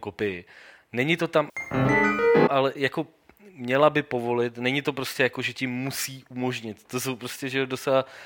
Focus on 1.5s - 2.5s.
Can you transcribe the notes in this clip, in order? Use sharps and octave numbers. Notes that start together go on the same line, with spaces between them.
C7
A1 C3
G#3 D4 A4 B6
D#6 F#6 D7
A#4
D#3 F3 G#3 B3 D4 G#4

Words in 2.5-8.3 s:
ale jako měla by povolit, není to prostě jako, že ti musí umožnit. To jsou prostě, že docela